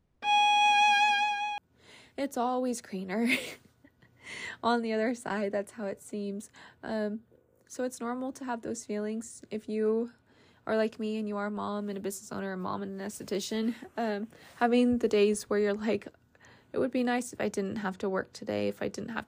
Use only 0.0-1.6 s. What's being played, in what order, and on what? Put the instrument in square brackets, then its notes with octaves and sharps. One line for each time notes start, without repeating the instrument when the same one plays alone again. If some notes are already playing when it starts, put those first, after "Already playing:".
[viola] G#5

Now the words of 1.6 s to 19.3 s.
It's always greener. On the other side that's how it seems. Um, so it's normal to have those feelings. If you are like me and you are a mom and a business owner a mom and an esthetician um, having the days where you're like it would be nice if I didn't have to work today, if I didn't have